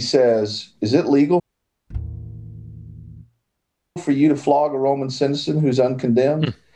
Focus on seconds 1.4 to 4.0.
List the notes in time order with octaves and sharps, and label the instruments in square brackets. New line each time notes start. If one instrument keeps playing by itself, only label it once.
[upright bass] A1 D#2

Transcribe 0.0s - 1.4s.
says, "Is it legal